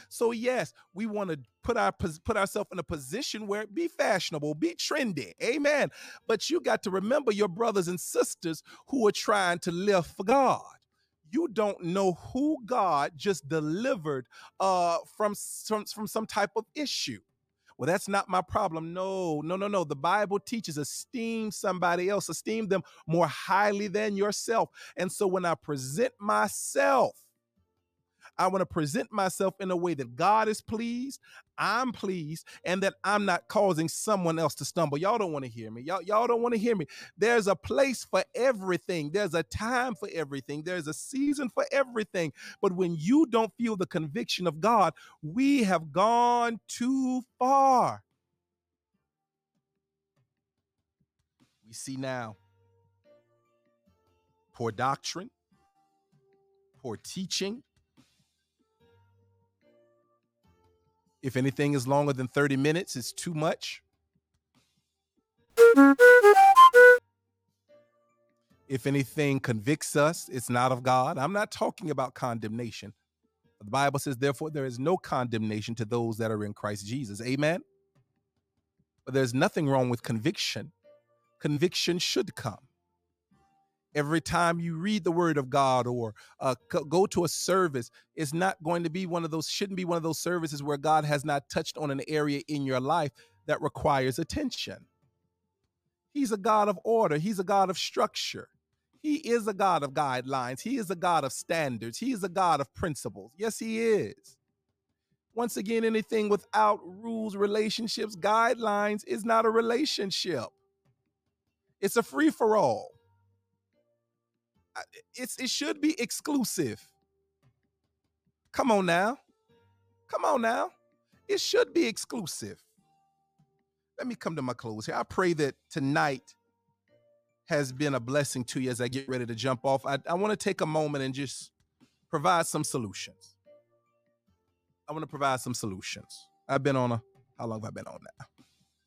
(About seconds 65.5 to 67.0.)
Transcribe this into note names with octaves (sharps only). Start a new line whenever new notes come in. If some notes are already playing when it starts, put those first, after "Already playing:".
A#4
C#4
B4
G#4
G5
C6
B4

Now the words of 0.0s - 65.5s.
So yes, we want to put our put ourselves in a position where be fashionable, be trendy. Amen. But you got to remember your brothers and sisters who are trying to live for God you don't know who God just delivered uh, from, from, from some type of issue. Well, that's not my problem. No, no, no, no. The Bible teaches esteem somebody else, esteem them more highly than yourself. And so when I present myself, I want to present myself in a way that God is pleased, I'm pleased, and that I'm not causing someone else to stumble. Y'all don't want to hear me. Y'all, y'all don't want to hear me. There's a place for everything. There's a time for everything. There's a season for everything. But when you don't feel the conviction of God, we have gone too far. We see now poor doctrine, poor teaching, If anything is longer than 30 minutes, it's too much.